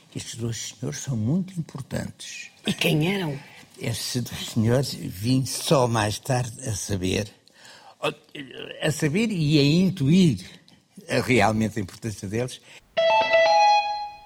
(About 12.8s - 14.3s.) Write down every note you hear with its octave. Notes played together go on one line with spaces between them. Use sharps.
E5
A5
E5
E5
G#5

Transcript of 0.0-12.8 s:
estes dois senhores são muito importantes. E quem eram? Estes dois senhores vim só mais tarde a saber, a saber e a intuir realmente a importância deles,